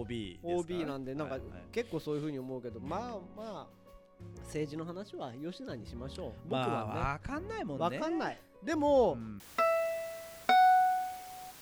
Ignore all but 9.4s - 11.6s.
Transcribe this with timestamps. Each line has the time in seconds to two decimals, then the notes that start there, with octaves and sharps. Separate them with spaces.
9.58 E5
10.49 F#5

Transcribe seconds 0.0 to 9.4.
OB ですから。OB なんでなんかはいはい。結構そういうふうに思うけどまあまあ政治の話は吉田にしましょう。僕まあはねわかんないもんね。わかんないでも、うん。